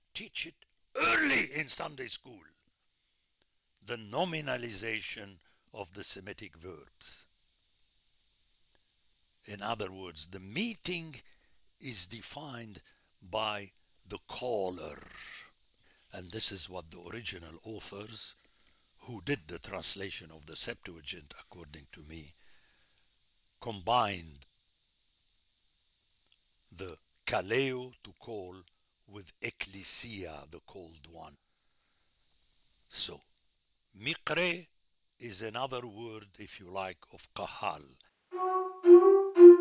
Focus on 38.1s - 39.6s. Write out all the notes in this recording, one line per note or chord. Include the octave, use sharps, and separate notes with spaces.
F#4
F4
F#4
G4
F4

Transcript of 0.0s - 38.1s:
Teach it early in Sunday school the nominalization of the Semitic verbs. In other words, the meeting is defined by the caller. And this is what the original authors, who did the translation of the Septuagint, according to me, combined the kaleo to call with ecclesia, the called one. So, mikre is another word, if you like, of kahal.